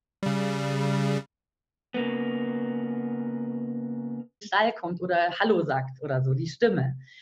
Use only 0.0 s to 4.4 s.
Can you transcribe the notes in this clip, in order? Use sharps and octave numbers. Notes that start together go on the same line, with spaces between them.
C#3 G3
C#3 A#3 B3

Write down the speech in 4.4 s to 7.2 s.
Stall kommt oder Hallo sagt oder so, die Stimme.